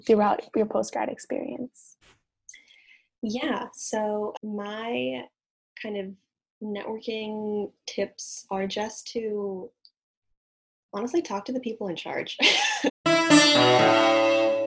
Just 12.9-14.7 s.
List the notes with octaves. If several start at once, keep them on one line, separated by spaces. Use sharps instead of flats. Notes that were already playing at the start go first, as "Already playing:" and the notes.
E4
D4
B2
A2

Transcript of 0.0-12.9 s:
throughout your post grad experience? Yeah, so my kind of networking tips are just to honestly talk to the people in charge.